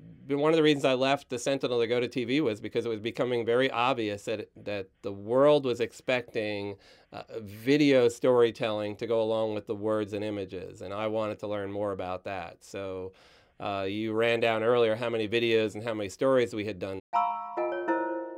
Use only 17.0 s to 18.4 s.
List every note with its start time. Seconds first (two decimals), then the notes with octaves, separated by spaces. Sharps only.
17.13 F5 G#5 A#5 B5 C#6 E6
17.57 F4 A#4 D#5 F#5 G#5
17.72 C#5
17.88 E4 A#4 C5 E5 A5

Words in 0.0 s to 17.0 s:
one of the reasons I left the Sentinel to go to TV was because it was becoming very obvious that that the world was expecting uh, video storytelling to go along with the words and images, and I wanted to learn more about that. So. Uh, you ran down earlier how many videos and how many stories we had done